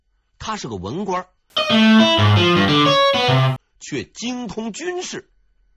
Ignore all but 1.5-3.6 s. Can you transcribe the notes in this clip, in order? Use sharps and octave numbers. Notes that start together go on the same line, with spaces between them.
D#5
A3
E4
G#2
F3
G2
D3
C#5
B3
C3